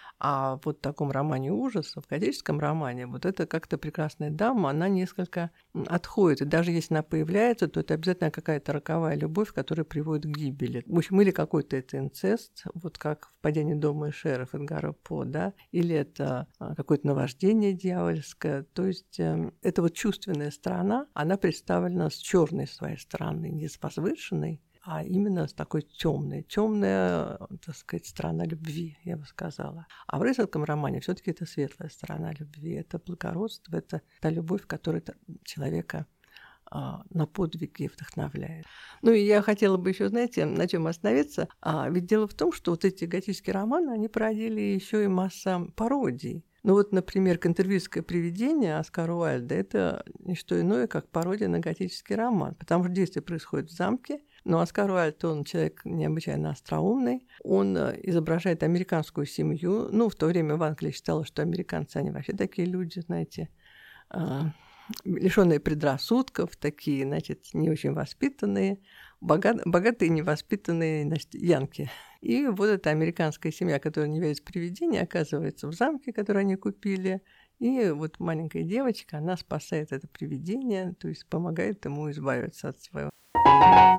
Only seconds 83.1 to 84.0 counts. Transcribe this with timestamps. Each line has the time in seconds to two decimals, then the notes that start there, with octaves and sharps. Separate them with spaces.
83.35 A#5
83.45 C#3 G#5 B5
83.61 F#3 F#5 A#5
83.72 G#5
83.76 F#5 A#5